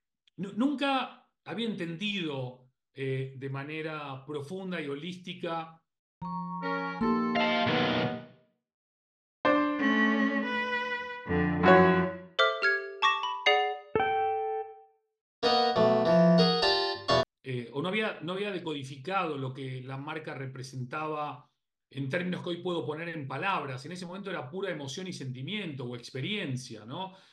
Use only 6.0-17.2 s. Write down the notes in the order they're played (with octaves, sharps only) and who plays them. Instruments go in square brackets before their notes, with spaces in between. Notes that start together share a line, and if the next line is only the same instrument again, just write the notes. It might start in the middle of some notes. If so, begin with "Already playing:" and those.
[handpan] F3 [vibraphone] A#5 C#6
[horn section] C#4 A#4
[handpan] A#3 D#4 G4 [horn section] A4 [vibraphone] C6
[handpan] D#5 [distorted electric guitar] F5 A5
[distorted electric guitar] B1 D#3 [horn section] B3
[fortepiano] D4 C5
[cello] A3 C#4
B4
F2 D3
[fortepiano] F#2 F#4 C#5 [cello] F3 E4
[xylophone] A4 C5 E5 D6 F6
G4 F6 G#6 C#7
A5 C#6 D6 A#6 E7
B5
G#4 D5 F#5 C7
[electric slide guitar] A4 G5
[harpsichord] A#3 B3 A#4 D#5 F#5
B1 A3
E3 F3
G#4 A#4 F#5
F4 G4 D5 A5 A#5
E2 B2 B3 D5 F5 C#6